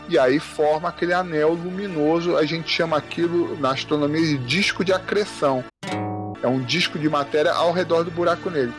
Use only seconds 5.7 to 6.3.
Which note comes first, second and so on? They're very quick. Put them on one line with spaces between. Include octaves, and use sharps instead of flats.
G3 F#3 G#2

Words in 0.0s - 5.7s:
E aí forma aquele anel luminoso. A gente chama aquilo na astronomia de disco de acreção.